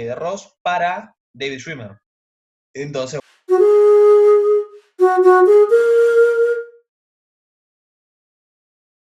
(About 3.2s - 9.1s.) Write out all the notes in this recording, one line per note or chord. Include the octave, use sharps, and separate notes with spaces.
F#4
G#4
F#4
F#4
G#4
A#4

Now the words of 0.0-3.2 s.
de Ross para David Schwimmer. Entonces,